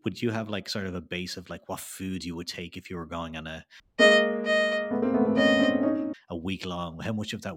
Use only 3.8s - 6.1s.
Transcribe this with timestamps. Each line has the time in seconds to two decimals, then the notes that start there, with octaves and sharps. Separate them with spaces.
3.99 G#3 A#3 D#5
4.46 D#5
4.91 A3 B3
5.02 A#3 C4
5.14 A3 B3
5.25 A3 B3
5.36 B3 C#4 D#5
5.60 C4 D4
5.83 C#4 D#4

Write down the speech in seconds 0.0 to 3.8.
would you have like sort of a base of like what food you would take if you were going on a,